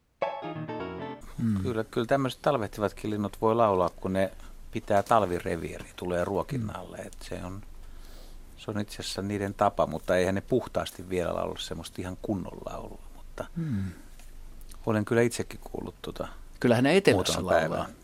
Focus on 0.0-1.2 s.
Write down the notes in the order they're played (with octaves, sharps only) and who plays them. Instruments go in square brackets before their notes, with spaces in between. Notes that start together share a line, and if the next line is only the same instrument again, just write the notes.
[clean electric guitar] C#5 E5 G#5 A5
E3 D#4 F4 G#4
A#2 D#3
A#2 D#4 A4
F2 C#4 E4 F#4 A#4
C3 A3 D4 A4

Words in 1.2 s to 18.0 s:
mm. kyllä, kyllä tämmöiset talvehtivatkin linnut voi laulaa, kun ne pitää talvireviiri, tulee ruokinnalle. Mm. Et se on se on itse asiassa niiden tapa, mutta eihän ne puhtaasti vielä laulu semmoista ihan kunnon laulua. Mutta hmm. olen kyllä itsekin kuullut tuota Kyllähän ne etelässä laulaa